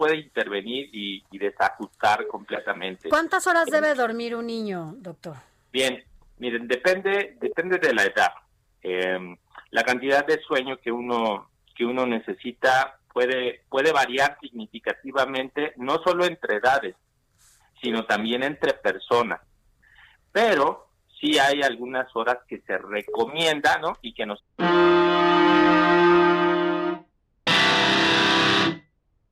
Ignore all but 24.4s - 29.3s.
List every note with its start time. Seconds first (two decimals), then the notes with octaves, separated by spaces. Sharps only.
24.61 F3 D#4
27.48 G2 E3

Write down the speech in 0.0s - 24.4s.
puede intervenir y, desajustar completamente. ¿Cuántas horas debe dormir un niño, doctor? Bien, miren, depende, depende de la edad. Em, la cantidad de sueño que uno, que uno necesita puede, puede variar significativamente, no solo entre edades, sino también entre personas. Pero sí hay algunas horas que se recomiendan, ¿no? Y que nos